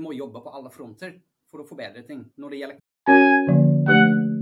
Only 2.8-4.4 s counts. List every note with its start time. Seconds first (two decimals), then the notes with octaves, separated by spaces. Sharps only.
3.07 C#4 F#4 A#4 C#5 G#5
3.47 D3 F3 A#3
3.88 F3 A3 D4 G4 B4 F#5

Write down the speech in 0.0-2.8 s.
må jobbe på alle fronter for å forbedre ting. Når det gjelder